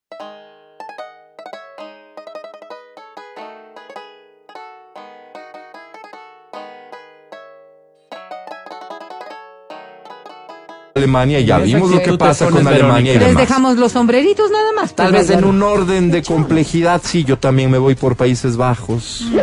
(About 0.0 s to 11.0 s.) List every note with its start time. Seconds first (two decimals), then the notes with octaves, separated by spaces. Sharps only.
0.12 E5
0.20 D#3 G#3
0.80 A5
0.89 G#5
0.98 D#5 F#5
1.39 E5
1.46 F#5
1.53 C#5 E5
1.78 G#3 D#4
2.17 D#5
2.27 E5
2.35 D#5
2.44 E5
2.54 D#5
2.62 E5
2.70 B4 D#5
2.97 A4 C#5
3.17 G#4 B4
3.36 D#3 A3 D#4 F#4 A4
3.76 G#4 B4
3.90 C#5
3.96 G#4 B4
4.49 G#4
4.55 F#4 A4
4.96 D#3 G#3 B3
5.35 D#4 F#4
5.54 D#4 F#4
5.74 E4 G#4
5.94 A4
6.04 G#4
6.13 F#4 A4
6.53 D#3 G#3 B3
6.92 G#4 B4
7.32 C#5 E5
8.12 F#3 C#4 C#5 E5
8.31 D#5 F#5
8.47 A5
8.51 E5 G#5
8.66 G#4
8.71 F#4 A4
8.81 F#4
8.90 E4 G#4
9.00 E4 G#4
9.10 F#4 A4
9.21 G#4 B4
9.26 D#5
9.30 A4 C#5
9.70 D#3 F#3 A3 D#4
10.05 A4
10.10 G#4 B4
10.26 G#4
10.29 F#4 A4
10.49 E4 G#4
10.69 E4 G#4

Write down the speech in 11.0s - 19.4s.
Alemania y ya vimos lo que pasa con Alemania y. Les dejamos los sombreritos nada más. Tal pues, vez en un orden de complejidad, sí, yo también me voy por Países Bajos,